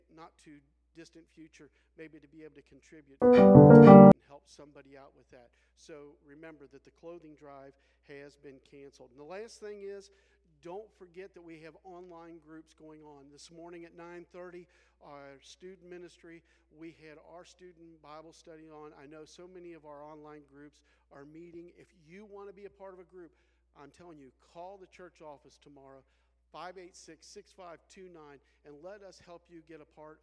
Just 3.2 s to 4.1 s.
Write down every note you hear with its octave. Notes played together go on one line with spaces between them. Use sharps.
B3
G3
D3
A#3
G3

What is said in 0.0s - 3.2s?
not too distant future, maybe to be able to contribute